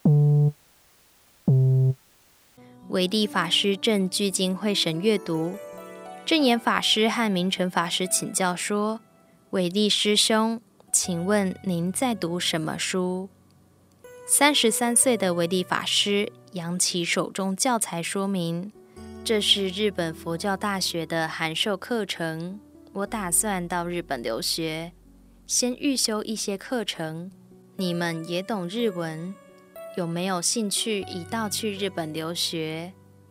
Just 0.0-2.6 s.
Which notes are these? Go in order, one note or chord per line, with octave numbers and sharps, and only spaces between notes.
D3
C3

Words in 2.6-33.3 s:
维利法师正聚精会神阅读。证严法师和明成法师请教说：“维利师兄，请问您在读什么书？”三十三岁的维利法师扬起手中教材，说明：“这是日本佛教大学的函授课程。”我打算到日本留学，先预修一些课程。你们也懂日文，有没有兴趣一道去日本留学？